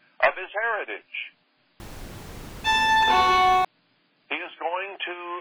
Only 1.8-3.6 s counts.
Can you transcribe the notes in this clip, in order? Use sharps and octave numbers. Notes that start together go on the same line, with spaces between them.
A5
F#4